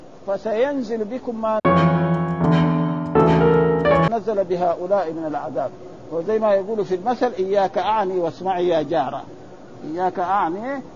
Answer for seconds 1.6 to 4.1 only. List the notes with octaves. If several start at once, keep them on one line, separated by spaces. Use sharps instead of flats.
F2 E3 C#5
E2 D3
D2 C#3 E3 A4
A#4
D5
E3 C#5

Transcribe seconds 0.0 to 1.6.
فسينزل بكم ما